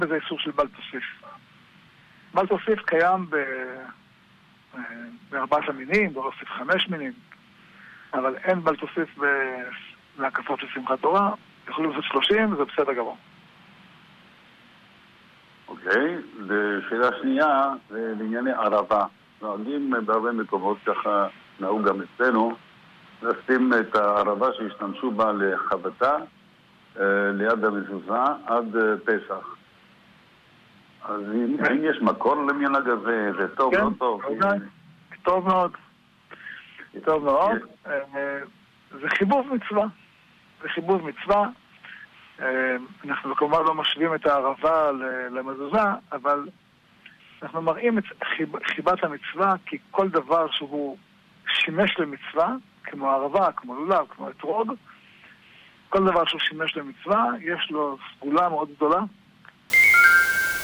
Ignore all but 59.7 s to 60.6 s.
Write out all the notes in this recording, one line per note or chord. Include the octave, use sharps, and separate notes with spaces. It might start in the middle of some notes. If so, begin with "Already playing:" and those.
C7
C#7
F6
G6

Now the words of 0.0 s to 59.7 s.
בזה איסור של בל תוסיף. בל תוסיף קיים ב... אה, בארבעת המינים, בוא נוסיף חמש מינים, אבל אין בל תוסיף להקפות של שמחת תורה, יכולים לעשות שלושים, וזה בסדר גמור. אוקיי, ושאלה שנייה, זה לענייני ערבה. נוהגים בהרבה מקומות, ככה נהוג גם אצלנו, לשים את הערבה שהשתמשו בה לחבטה אה, ליד המזוזה עד אה, פסח. אז אם, אם יש מקור למנהג הזה, זה טוב, כן, לא טוב. ודאי. טוב מאוד. טוב מאוד. אה, זה חיבוב מצווה. זה חיבוב מצווה. אה, אנחנו כמובן לא משווים את הערבה למזוזה, אבל אנחנו מראים את חיב- חיבת המצווה כי כל דבר שהוא שימש למצווה, כמו ערבה, כמו לולב, כמו אתרוג, כל דבר שהוא שימש למצווה, יש לו סגולה מאוד גדולה,